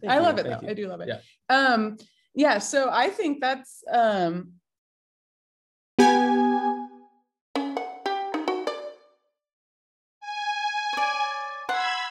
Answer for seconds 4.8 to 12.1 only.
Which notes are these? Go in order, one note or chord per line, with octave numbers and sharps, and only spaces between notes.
B3 G4 G#5
C#4
F#5
G4
D#4
F#4
D5
G#5
C#5 D5
F#5 B5 C6 E6 G#6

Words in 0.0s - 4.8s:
thank I you, love it though. you. I do love it. Yeah. Um yeah, so I think that's um